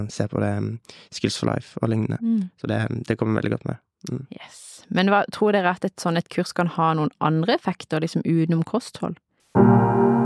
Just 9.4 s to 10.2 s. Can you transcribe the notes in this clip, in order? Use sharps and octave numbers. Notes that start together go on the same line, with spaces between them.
C2 A#2 G3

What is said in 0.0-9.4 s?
se på det um, Skills for life og lignende. Mm. Så det, det kommer veldig godt med. Yes. Men hva, tror dere at et sånt et kurs kan ha noen andre effekter, liksom utenom kosthold?